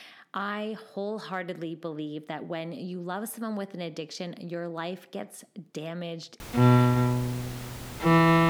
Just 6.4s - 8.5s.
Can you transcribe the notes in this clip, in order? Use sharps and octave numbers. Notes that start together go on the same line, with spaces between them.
B2
E3